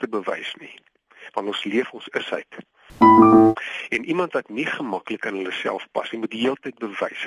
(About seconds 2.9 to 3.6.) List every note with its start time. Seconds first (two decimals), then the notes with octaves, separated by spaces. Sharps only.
3.01 A2 B5
3.17 A2 D6
3.32 A2